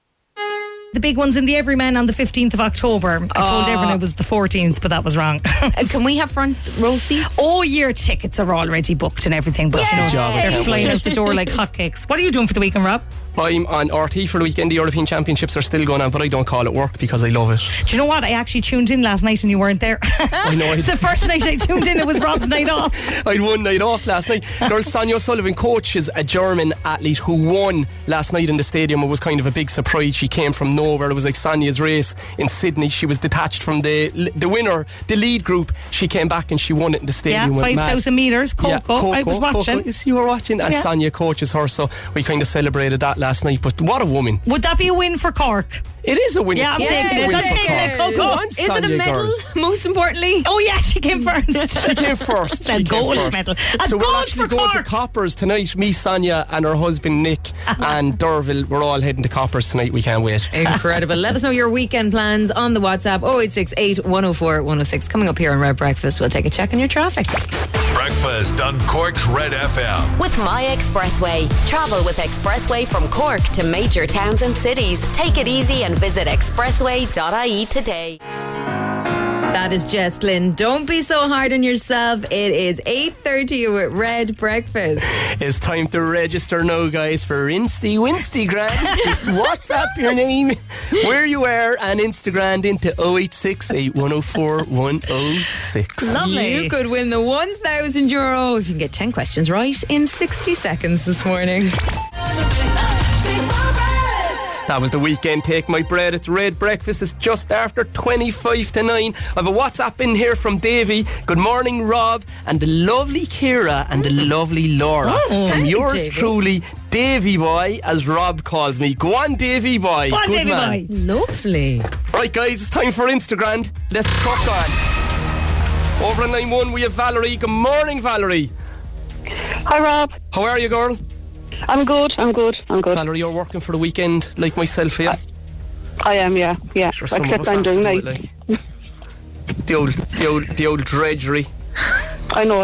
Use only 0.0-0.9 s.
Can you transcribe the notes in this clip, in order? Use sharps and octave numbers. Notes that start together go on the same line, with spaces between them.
G#4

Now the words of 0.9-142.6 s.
The big one's in the Everyman on the 15th of October. I told Oh. everyone it was the 14th, but that was wrong. Uh, Can we have front row seats? All year tickets are already booked and everything, but Yay! no, job, I they're can't flying out the door like hotcakes. What are you doing for the weekend, Rob? I'm on RTÉ for the weekend. The European Championships are still going on, but I don't call it work because I love it. Do you know what? I actually tuned in last night and you weren't there. I know. it's the first night I tuned in. It was Rob's night off. I had one night off last night. Girl Sonia O'Sullivan coaches a German athlete who won last night in the stadium. It was kind of a big surprise. She came from nowhere. It was like Sonia's race in Sydney. She was detached from the the winner, the lead group. She came back and she won it in the stadium. Went mad. 5,000 metres. Coco. Yeah, Coco, I was watching. Coco. You were watching, and Yeah. Sonia coaches her, so we kind of celebrated that last night. But what a woman! Would that be a win for Cork? It is a win. Yeah, I'm It's taking it. win I'm taking it. Coco. Go on, Is it a medal? girl. Most importantly. Oh, yeah, she came first. She came first. A She came gold first. medal. A so we're actually for going Cork. to Coppers tonight. Me, Sonia, and her husband Nick, uh-huh. and Derville. We're all heading to Coppers tonight. We can't wait. Incredible. Let us know your weekend plans on the WhatsApp 0868 104 106. Coming up here on Red Breakfast, we'll take a check on your traffic. Breakfast on Cork's Red FM. With My Expressway. Travel with Expressway from Cork to major towns and cities. Take it easy and visit expressway.ie today. That is Jess Glynne. Don't be so hard on yourself. It is 8.30 with Red Breakfast. It's time to register now, guys, for Insty Winstagram. Just WhatsApp your name, where you are, and Instagram into 086 Lovely. You could win the 1,000 euro if you can get 10 questions right in 60 seconds this morning. That was the Weeknd. Take my breath. It's red breakfast. It's just after 25 to 9. I have a WhatsApp in here from Davy. Good morning, Rob, and the lovely Kira and the mm. lovely Laura. Oh, from thank you, yours Davy. truly, Davy Boy, as Rob calls me. Go on, Davy Boy. Go on, Good Davy man. boy. Lovely. Right, guys, it's time for Instagram. Let's truck on. Over on line one, we have Valerie. Good morning, Valerie. Hi, Rob. How are you, girl? I'm good. I'm good. I'm good. Valerie, you're working for the weekend, like myself, yeah? I am. Yeah. Yeah. Sure, Except I'm doing night. like. the old, the old, the old drudgery. I know.